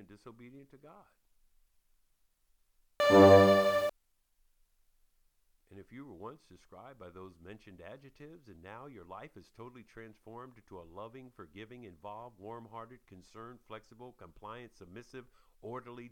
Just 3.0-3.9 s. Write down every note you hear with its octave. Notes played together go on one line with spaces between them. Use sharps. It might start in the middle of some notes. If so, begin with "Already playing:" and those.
Already playing: D5
G2